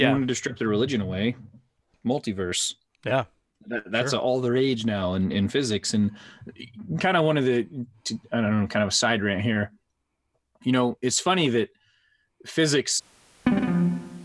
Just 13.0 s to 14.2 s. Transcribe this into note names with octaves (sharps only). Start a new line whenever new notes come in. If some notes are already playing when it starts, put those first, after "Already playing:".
B3
G3
C4
B3
F3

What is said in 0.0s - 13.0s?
Yeah. wanted to strip the religion away, multiverse. Yeah. That, that's all the rage now in, in physics. And kind of one of the, I don't know, kind of a side rant here. You know, it's funny that physics